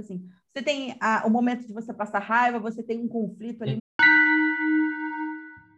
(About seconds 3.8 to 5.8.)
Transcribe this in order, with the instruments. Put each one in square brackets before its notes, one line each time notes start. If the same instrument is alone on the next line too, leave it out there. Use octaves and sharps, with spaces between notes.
[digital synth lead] D#4 [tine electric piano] F#6 B6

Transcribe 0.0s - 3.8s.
Assim. Você tem a, o momento de você passar raiva, você tem um conflito ali uhum.